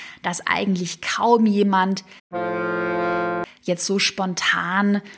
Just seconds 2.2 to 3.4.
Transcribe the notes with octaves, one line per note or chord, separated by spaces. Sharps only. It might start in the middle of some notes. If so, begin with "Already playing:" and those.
A2 F3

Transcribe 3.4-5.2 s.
jetzt so spontan